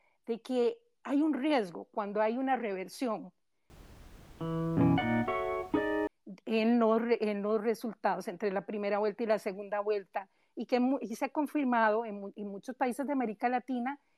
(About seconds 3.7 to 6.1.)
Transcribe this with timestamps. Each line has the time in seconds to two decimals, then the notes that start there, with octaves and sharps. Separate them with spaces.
4.41 E3
4.77 F#2 B2 E3
4.98 A#2 D#4 B4 D5 F#5
5.28 F#4 A4 C#5 E5 F#5
5.74 D#4 G#4 B4 D5 D#5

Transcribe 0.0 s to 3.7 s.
de que hay un riesgo cuando hay una reversión